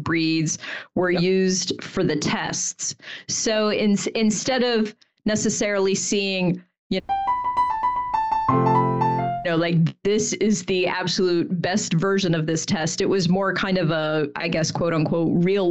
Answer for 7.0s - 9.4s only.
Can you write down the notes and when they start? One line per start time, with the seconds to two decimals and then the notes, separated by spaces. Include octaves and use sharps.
7.09 G5
7.27 B5
7.44 B5
7.57 B5
7.70 A5
7.83 B5
7.96 B5
8.14 A5
8.31 A5
8.48 C3 F3 A3 C6
8.66 A5
8.75 B5
9.01 A5
9.18 F5